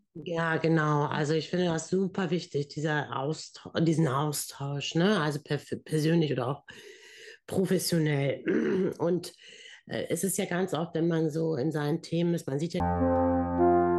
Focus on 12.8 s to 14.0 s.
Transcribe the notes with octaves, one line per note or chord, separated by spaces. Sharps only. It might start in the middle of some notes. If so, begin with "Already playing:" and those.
Already playing: F2
C4
F4